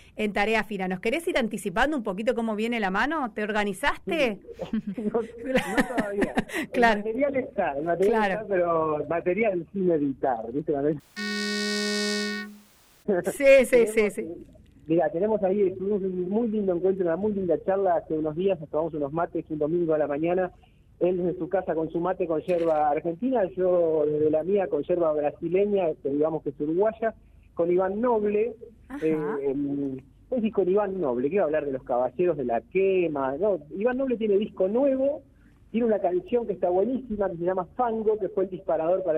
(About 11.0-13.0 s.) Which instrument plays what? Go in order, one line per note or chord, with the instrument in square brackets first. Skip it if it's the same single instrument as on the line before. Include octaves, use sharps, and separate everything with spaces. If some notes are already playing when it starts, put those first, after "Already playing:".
[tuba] G#3 [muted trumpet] F#4